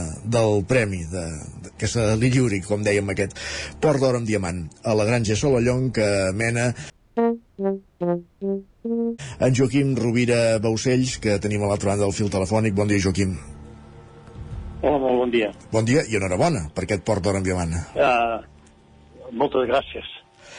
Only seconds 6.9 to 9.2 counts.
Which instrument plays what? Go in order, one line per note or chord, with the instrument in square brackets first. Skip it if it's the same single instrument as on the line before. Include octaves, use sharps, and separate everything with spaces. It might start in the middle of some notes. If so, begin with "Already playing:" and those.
[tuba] A#3
G3
F3
G3
A#3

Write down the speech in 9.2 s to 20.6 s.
en Joaquim Rovira Baucells que tenim a l'altra banda del fil telefònic bon dia Joaquim Hola, molt bon dia. Bon dia i enhorabona per aquest Port d'Or amb diamant Uh, moltes gràcies.